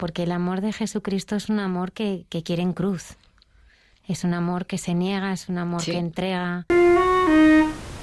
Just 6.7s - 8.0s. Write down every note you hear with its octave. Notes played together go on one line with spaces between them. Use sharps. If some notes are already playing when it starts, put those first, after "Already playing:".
Already playing: F4
F#4
D#4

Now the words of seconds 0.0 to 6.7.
Porque el amor de Jesucristo es un amor que, que quiere en cruz. Es un amor que se niega, es un amor que entrega.